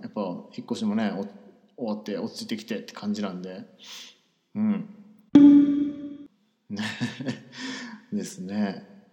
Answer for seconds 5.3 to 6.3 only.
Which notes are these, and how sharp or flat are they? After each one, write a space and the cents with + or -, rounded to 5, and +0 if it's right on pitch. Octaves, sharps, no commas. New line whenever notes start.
D4 -40